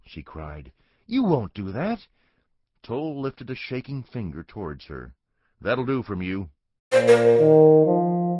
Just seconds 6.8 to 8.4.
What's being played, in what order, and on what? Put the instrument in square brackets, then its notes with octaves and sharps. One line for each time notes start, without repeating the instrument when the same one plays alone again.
[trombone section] A#2 [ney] C5
[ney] A#4
[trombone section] D#3
F3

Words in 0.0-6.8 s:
she cried. "You won't do that!" Tull lifted a shaking finger towards her. "That'll do from you.